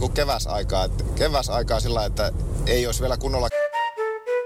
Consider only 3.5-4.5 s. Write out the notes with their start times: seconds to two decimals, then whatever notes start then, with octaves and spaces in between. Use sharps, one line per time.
3.52 D5
3.73 A#5
3.97 A4
4.26 B4